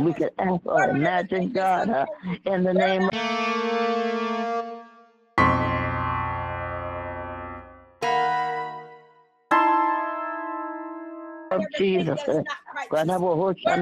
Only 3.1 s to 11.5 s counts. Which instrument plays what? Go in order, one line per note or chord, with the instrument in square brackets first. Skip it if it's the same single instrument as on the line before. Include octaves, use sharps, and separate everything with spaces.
[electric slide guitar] A3 [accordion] A#3
[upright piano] B1 F2 C6 C#6 B6
[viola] D#3 B5 [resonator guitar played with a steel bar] A#3 [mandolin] F#4 D#5 F#5
[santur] D#4 E4 A5 C6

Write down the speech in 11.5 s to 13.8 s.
of Jesus.